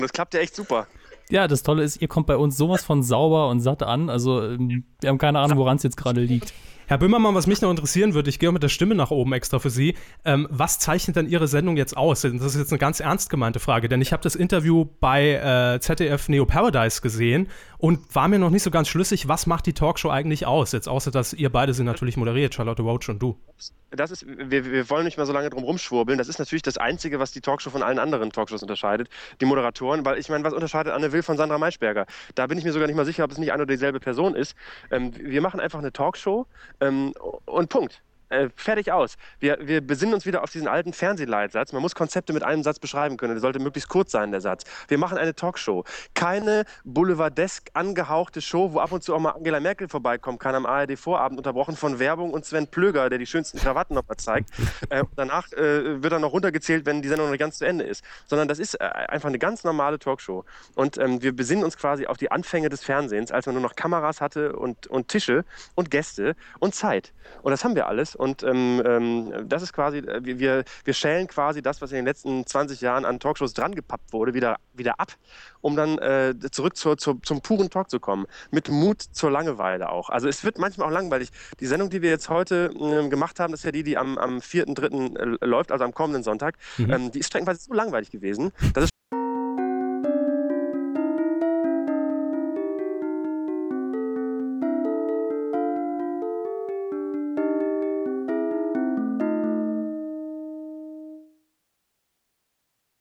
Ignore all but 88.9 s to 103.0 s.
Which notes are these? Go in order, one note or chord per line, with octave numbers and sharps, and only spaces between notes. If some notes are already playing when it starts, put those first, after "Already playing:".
C4 A#4 A#5
C4
C4 F#4 F#5
C4
C#4 D4 D5
C#4
F4
C#4
D#4 E4 D#5
E4
E4 E5
C#4
C#4 D#4 D#5
C#4
E4
G4
F#4
D#4
D#4
F#4
C4
A4
C4
C4
D4 E4 E5
A4
A4
D4
D4 F4 F5
D4
F4
A4
G4
G4
D4
D4
D#4 G4 D#5
G4
G4
C4
E4 G#4 E5
D#4
C4
A3
D#4 F4 D#5
A3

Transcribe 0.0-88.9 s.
Das klappt ja echt super. Ja, das Tolle ist, ihr kommt bei uns sowas von sauber und satt an. Also, ähm, wir haben keine Ahnung, woran es jetzt gerade liegt. Herr Böhmermann, was mich noch interessieren würde, ich gehe auch mit der Stimme nach oben extra für Sie. Ähm, was zeichnet denn Ihre Sendung jetzt aus? Das ist jetzt eine ganz ernst gemeinte Frage, denn ich habe das Interview bei äh, ZDF Neo Paradise gesehen und war mir noch nicht so ganz schlüssig, was macht die Talkshow eigentlich aus? Jetzt außer, dass ihr beide sind natürlich moderiert, Charlotte Roach und du. Das ist, wir, wir wollen nicht mehr so lange drum rumschwurbeln. Das ist natürlich das Einzige, was die Talkshow von allen anderen Talkshows unterscheidet. Die Moderatoren, weil ich meine, was unterscheidet Anne Will von Sandra Maischberger? Da bin ich mir sogar nicht mal sicher, ob es nicht eine oder dieselbe Person ist. Ähm, wir machen einfach eine Talkshow ähm, und Punkt. Äh, fertig aus. Wir, wir besinnen uns wieder auf diesen alten Fernsehleitsatz. Man muss Konzepte mit einem Satz beschreiben können. Der sollte möglichst kurz sein, der Satz. Wir machen eine Talkshow. Keine boulevardesk angehauchte Show, wo ab und zu auch mal Angela Merkel vorbeikommen kann am ARD-Vorabend, unterbrochen von Werbung und Sven Plöger, der die schönsten Krawatten nochmal zeigt. Äh, danach äh, wird dann noch runtergezählt, wenn die Sendung noch nicht ganz zu Ende ist. Sondern das ist äh, einfach eine ganz normale Talkshow. Und ähm, wir besinnen uns quasi auf die Anfänge des Fernsehens, als man nur noch Kameras hatte und, und Tische und Gäste und Zeit. Und das haben wir alles. Und ähm, ähm, das ist quasi, äh, wir- wir, schälen quasi das, was in den letzten 20 Jahren an Talkshows dran gepappt wurde, wieder, wieder ab, um dann äh, zurück zur, zur, zum puren Talk zu kommen. Mit Mut zur Langeweile auch. Also es wird manchmal auch langweilig. Die Sendung, die wir jetzt heute ähm, gemacht haben, das ist ja die, die am, am 4.3. Äh, läuft, also am kommenden Sonntag, ähm, die ist streckenweise so langweilig gewesen, dass es